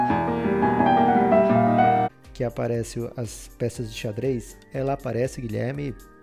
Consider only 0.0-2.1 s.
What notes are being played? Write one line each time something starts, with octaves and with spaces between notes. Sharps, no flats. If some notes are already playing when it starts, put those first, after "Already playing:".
Already playing: B2 G#5
E2
A#3
G3
B2 G#5
E2 G#5
G5
A#3
F#5
G3
G3 E5
A#2
F5
D#4
F#5
A#3